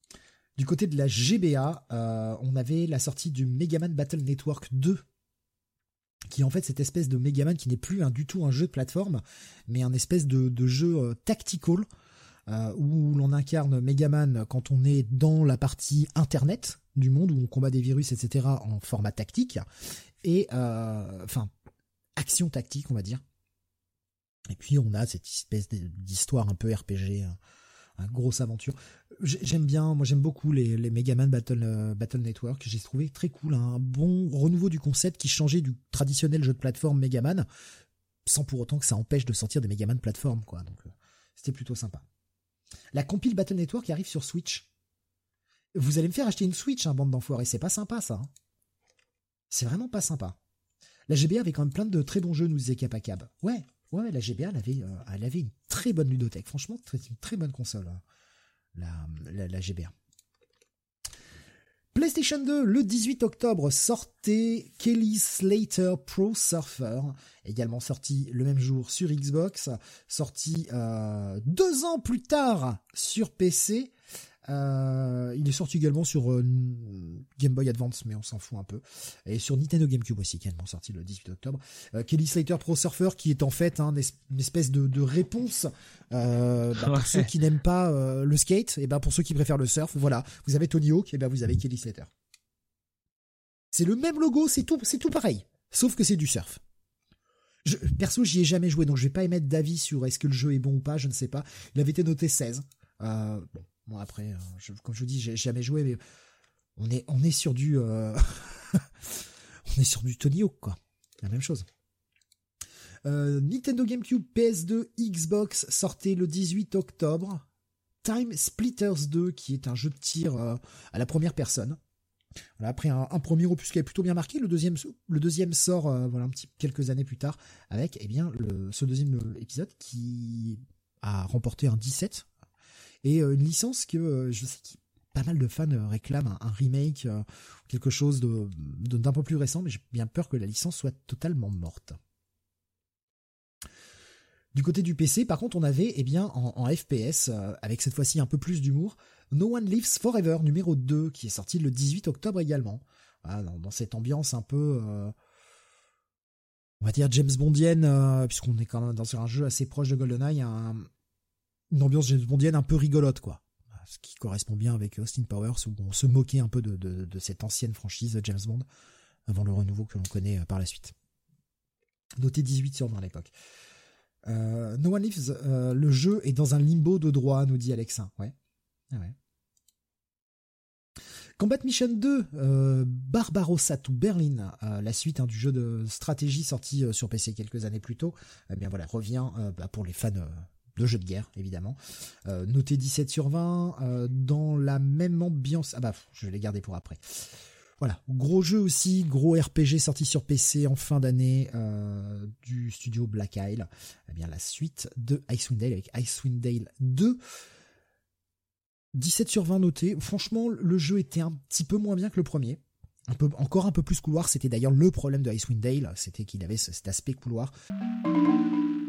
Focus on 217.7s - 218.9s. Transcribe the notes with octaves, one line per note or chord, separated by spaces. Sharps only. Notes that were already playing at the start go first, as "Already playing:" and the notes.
Already playing: G3
A#3
F3 D#4
D4
A#3 D#4
D4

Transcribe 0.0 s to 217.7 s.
Du côté de la GBA, euh, on avait la sortie du Megaman Battle Network 2, qui est en fait cette espèce de Megaman qui n'est plus du tout un jeu de plateforme, mais un espèce de, jeu euh, tactical, euh, où l'on incarne Megaman quand on est dans la partie internet du monde, où on combat des virus, etc., en format tactique, et enfin action tactique, on va dire. Et puis on a cette espèce d'histoire un peu RPG, une grosse aventure. J'aime bien, moi j'aime beaucoup les, les Megaman Battle euh, Battle Network. J'ai trouvé très cool, un bon renouveau du concept qui changeait du traditionnel jeu de plateforme Megaman, sans pour autant que ça empêche de sortir des Megaman plateforme, quoi. Donc euh, c'était plutôt sympa. La compile Battle Network arrive sur Switch. Vous allez me faire acheter une Switch, un hein, bande d'enfoirés, c'est pas sympa ça. Hein. C'est vraiment pas sympa. La GBA avait quand même plein de très bons jeux, nous disait Capacab. Ouais, ouais, la GBA, elle avait, euh, elle avait une très bonne ludothèque. Franchement, c'est une très bonne console, hein, la, la, GBA. PlayStation 2, le 18 octobre, sortait Kelly Slater Pro Surfer, également sorti le même jour sur Xbox, sorti euh, deux ans plus tard sur PC, euh, il est sorti également sur euh, Game Boy Advance, mais on s'en fout un peu. Et sur Nintendo GameCube aussi, également sorti le 18 octobre. Euh, Kelly Slater Pro Surfer, qui est en fait hein, une espèce de, de réponse bah, pour ceux qui n'aiment pas le skate, et ben pour ceux qui préfèrent le surf, voilà. Vous avez Tony Hawk, et ben vous avez Kelly Slater. C'est le même logo, c'est tout, c'est tout pareil, sauf que c'est du surf. Je, perso, j'y ai jamais joué, donc je vais pas émettre d'avis sur est-ce que le jeu est bon ou pas, je ne sais pas. Il avait été noté 16. Euh, bon, Bon après, euh, comme je vous dis, j'ai jamais joué, mais on est on est sur du euh... on est sur du Tony Hawk quoi, la même chose. Euh, Nintendo GameCube, PS2, Xbox sortait le 18 octobre. Time Splitters 2, qui est un jeu de tir à la première personne. Voilà, après un, premier opus qui est plutôt bien marqué, le deuxième le deuxième sort voilà un petit quelques années plus tard avec eh bien le ce deuxième épisode qui a remporté un 17 et euh, une licence que euh, je sais que pas mal de fans euh, réclament un, remake, quelque chose d'un peu plus récent, mais j'ai bien peur que la licence soit totalement morte. Du côté du PC, par contre, on avait, eh bien, en, FPS, avec cette fois-ci un peu plus d'humour, No One Lives Forever numéro 2, qui est sorti le 18 octobre également. dans, cette ambiance un peu, on va dire James Bondienne, puisqu'on est quand même dans un jeu assez proche de GoldenEye, un, une ambiance James Bondienne un peu rigolote, quoi. Ce qui correspond bien avec Austin Powers, où on se moquait un peu de, cette ancienne franchise James Bond, avant le renouveau que l'on connaît euh, par la suite. Noté 18 sur 20 à l'époque. Euh, no One Lives, euh, le jeu est dans un limbo de droit, nous dit Alexa. Ouais. Ah ouais. Combat Mission 2, euh, Barbarossa to Berlin, la suite hein, du jeu de stratégie sorti sur PC quelques années plus tôt, eh bien voilà, revient bah, pour les fans de jeux de guerre évidemment. Euh, noté 17 sur 20 euh, dans la même ambiance. Ah bah je vais les garder pour après. Voilà, gros jeu aussi, gros RPG sorti sur PC en fin d'année euh, du studio Black Isle. Eh bien la suite de Icewind Dale avec Icewind Dale 2. 17 sur 20 noté. Franchement, le jeu était un petit peu moins bien que le premier. Un peu, encore un peu plus couloir, c'était d'ailleurs le problème de Icewind Dale, c'était qu'il avait cet aspect couloir.